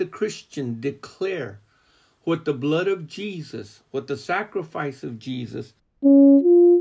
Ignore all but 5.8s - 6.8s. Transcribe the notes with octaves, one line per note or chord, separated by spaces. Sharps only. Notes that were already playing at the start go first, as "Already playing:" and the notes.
C#4
F4